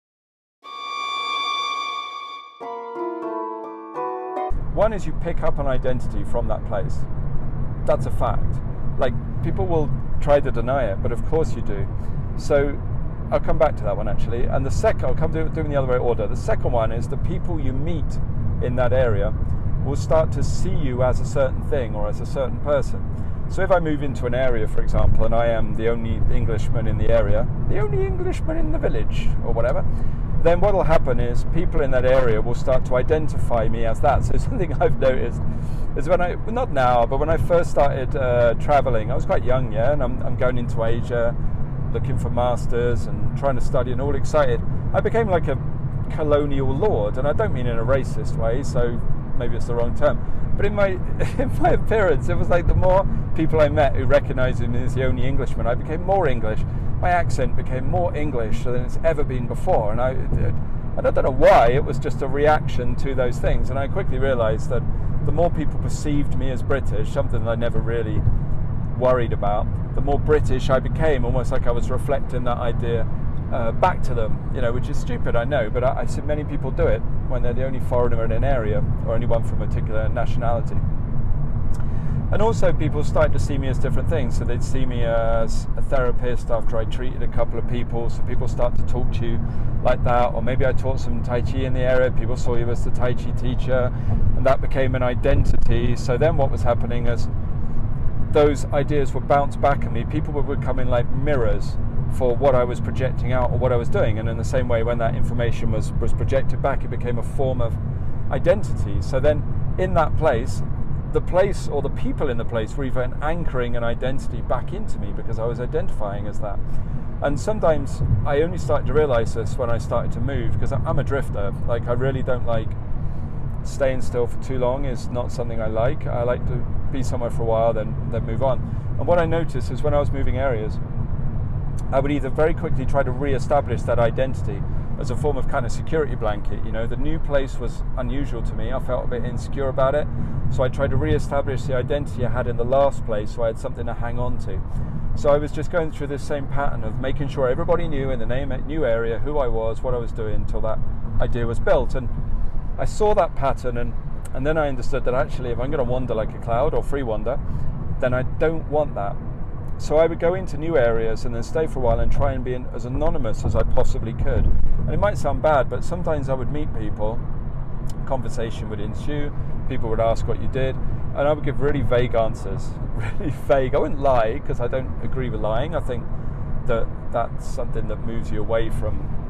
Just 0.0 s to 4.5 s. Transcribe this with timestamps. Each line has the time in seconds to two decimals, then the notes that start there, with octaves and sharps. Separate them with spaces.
0.69 C#6 D6
2.60 A#3 F5 B5 C#6
2.95 E4 F4
3.22 A3 E4
3.64 D6
3.94 F#4 B4 A5
4.36 F#4 D#5 F#5 C6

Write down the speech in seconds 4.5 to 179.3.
One is you pick up an identity from that place. That's a fact. Like people will try to deny it, but of course you do. So I'll come back to that one actually. And the second, I'll come to doing the other way order. The second one is the people you meet in that area will start to see you as a certain thing or as a certain person. So if I move into an area, for example, and I am the only Englishman in the area, the only Englishman in the village, or whatever, then what will happen is people in that area will start to identify me as that. So something I've noticed is when I, not now, but when I first started uh, traveling, I was quite young, yeah, and I'm, I'm going into Asia, looking for masters and trying to study and all excited. I became like a colonial lord, and I don't mean in a racist way. So maybe it's the wrong term, but in my in my appearance, it was like the more people I met who recognised me as the only Englishman, I became more English. My accent became more English than it's ever been before, and I. It, I don't know why, it was just a reaction to those things. And I quickly realised that the more people perceived me as British, something that I never really worried about, the more British I became, almost like I was reflecting that idea uh, back to them, you know, which is stupid, I know, but I, I see many people do it when they're the only foreigner in an area or only one from a particular nationality. And also, people start to see me as different things. So they'd see me as a therapist after I treated a couple of people. So people start to talk to you like that. Or maybe I taught some Tai Chi in the area. People saw you as the Tai Chi teacher, and that became an identity. So then what was happening is those ideas would bounce back at me. People were becoming like mirrors for what I was projecting out or what I was doing. And in the same way, when that information was, was projected back, it became a form of identity. So then, in that place, the place or the people in the place were even anchoring an identity back into me because I was identifying as that. And sometimes I only started to realize this when I started to move because I'm a drifter. Like, I really don't like staying still for too long, is not something I like. I like to be somewhere for a while, then, then move on. And what I noticed is when I was moving areas, I would either very quickly try to re-establish that identity as a form of kind of security blanket. You know, the new place was unusual to me. I felt a bit insecure about it, so I tried to re-establish the identity I had in the last place, so I had something to hang on to. So I was just going through this same pattern of making sure everybody knew in the name new area who I was, what I was doing, until that idea was built. And I saw that pattern, and and then I understood that actually, if I'm going to wander like a cloud or free wander, then I don't want that so I would go into new areas and then stay for a while and try and be as anonymous as I possibly could. And it might sound bad, but sometimes I would meet people, conversation would ensue, people would ask what you did, and I would give really vague answers. Really vague. I wouldn't lie because I don't agree with lying. I think that that's something that moves you away from